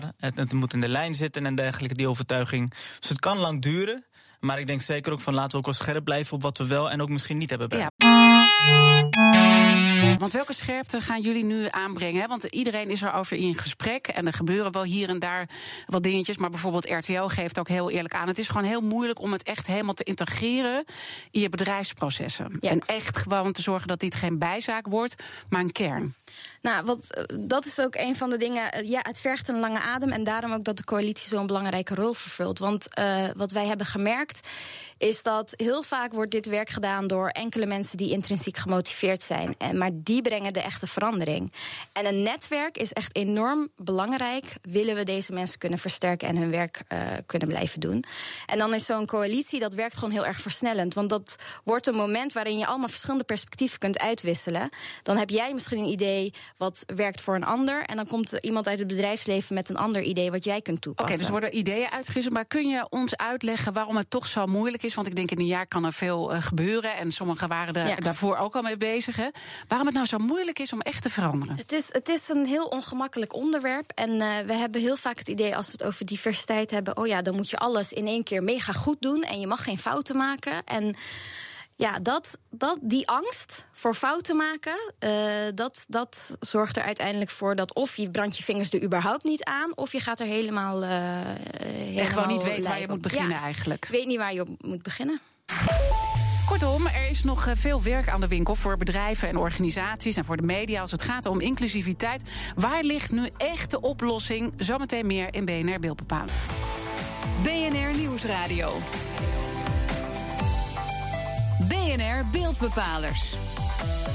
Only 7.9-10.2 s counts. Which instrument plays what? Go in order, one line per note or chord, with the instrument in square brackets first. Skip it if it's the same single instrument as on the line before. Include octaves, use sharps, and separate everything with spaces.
[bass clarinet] A#3 [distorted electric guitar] G#4
[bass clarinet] D3
[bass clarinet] A3 [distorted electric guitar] G#5
[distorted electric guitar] F#3
[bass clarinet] A#2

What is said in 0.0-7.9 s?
Ja. Het, het moet in de lijn zitten en dergelijke, die overtuiging. Dus het kan lang duren. Maar ik denk zeker ook van laten we ook wel scherp blijven op wat we wel en ook misschien niet hebben bereikt.